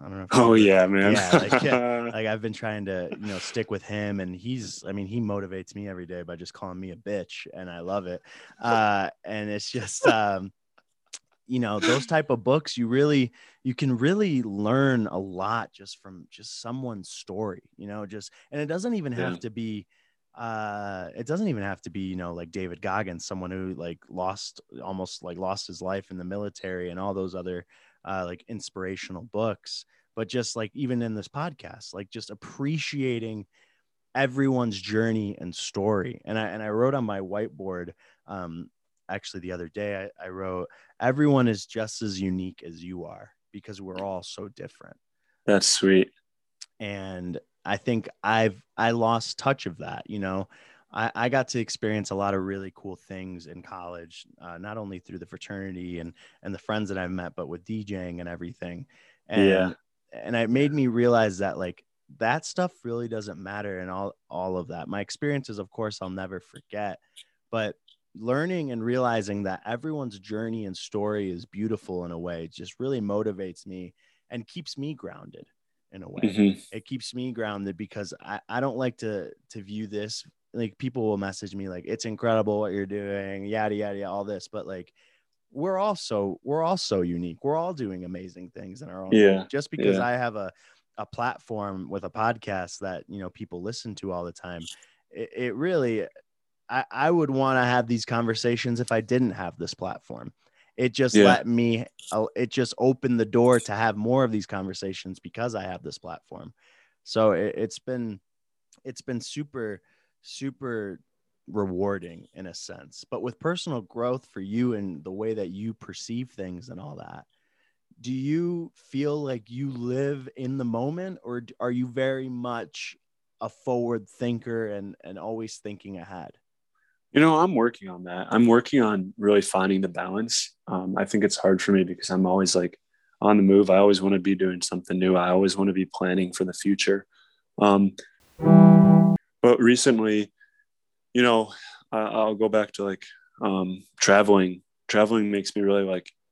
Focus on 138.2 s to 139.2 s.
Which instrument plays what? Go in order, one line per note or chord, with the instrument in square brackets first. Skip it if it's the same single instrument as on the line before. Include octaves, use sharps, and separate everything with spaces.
[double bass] E3 G3